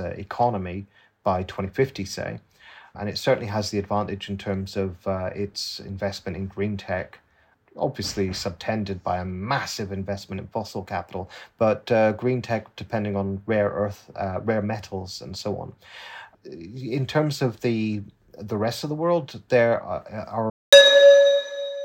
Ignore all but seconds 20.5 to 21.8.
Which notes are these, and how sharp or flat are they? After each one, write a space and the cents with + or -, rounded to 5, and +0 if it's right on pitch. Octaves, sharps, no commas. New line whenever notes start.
C#5 +25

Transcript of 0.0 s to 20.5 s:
uh, economy by 2050, say. And it certainly has the advantage in terms of uh, its investment in green tech, obviously subtended by a massive investment in fossil capital, but uh, green tech depending on rare earth, uh, rare metals, and so on. In terms of the the rest of the world, there are